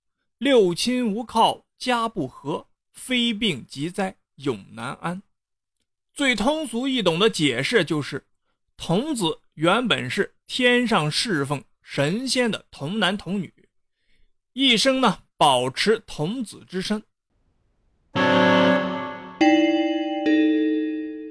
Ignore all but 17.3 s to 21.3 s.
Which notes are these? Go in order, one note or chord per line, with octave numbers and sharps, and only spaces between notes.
F#3 C4 D4 C#5
D#4 E4 D5 G5 C7 F#7
D#4 A4